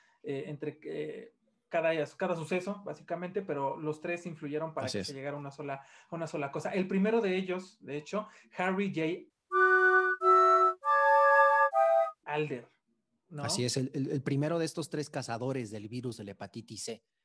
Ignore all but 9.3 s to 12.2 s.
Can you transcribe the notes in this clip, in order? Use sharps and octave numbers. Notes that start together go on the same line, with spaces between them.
F#4 D6 F#6
F#4 E5 E6
C#5 A5 D6 G#6
E5 G5 D#6